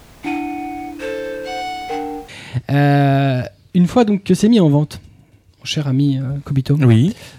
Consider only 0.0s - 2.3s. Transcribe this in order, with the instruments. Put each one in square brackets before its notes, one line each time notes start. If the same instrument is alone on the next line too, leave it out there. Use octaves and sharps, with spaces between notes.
[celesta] D4 E4 D#7 [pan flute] F#5
[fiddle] A4 [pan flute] C5
[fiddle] F#5
[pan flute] D4 [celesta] A#4 G5